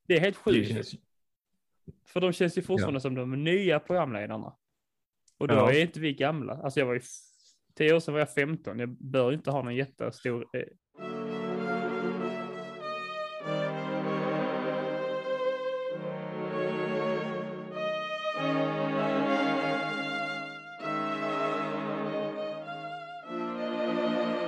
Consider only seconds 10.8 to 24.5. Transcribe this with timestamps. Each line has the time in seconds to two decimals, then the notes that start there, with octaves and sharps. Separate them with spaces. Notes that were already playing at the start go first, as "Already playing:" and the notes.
10.99 D3 F#3 A#3 E5
11.29 E5
11.60 F5
11.91 F5
12.22 E5
12.52 E5
12.83 D#5
13.44 D#3 G3 C4 D5
13.75 C5
14.06 C#5
14.67 C5
15.90 D#3 F#3 A3
16.51 C#5
17.75 D#5
18.36 D#3 G#3 C#4
18.97 E5
19.28 F5
19.59 F5
20.81 D#3 G#3 C#4 E5
22.04 D#5
22.35 D#5
22.65 F5
23.27 F3 A#3 D4 E5
23.58 D#5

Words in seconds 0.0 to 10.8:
Det är helt Det sjukt. känns- För de känns ju fortfarande som de nya programledarna. Och då Ja. är inte vi gamla. Alltså jag var ju... Tio år sedan var jag 15. Jag bör inte ha någon jättestor eh,